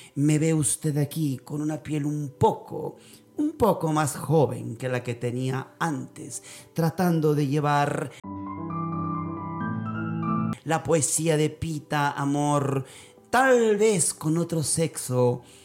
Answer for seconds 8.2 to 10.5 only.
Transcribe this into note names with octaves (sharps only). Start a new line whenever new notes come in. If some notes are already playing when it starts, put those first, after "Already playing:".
G2 B5
C6
E3
D6
G2 D6
D6
C6
E3
B5
A2 G6
E6
E3 F6
D6
A2 E6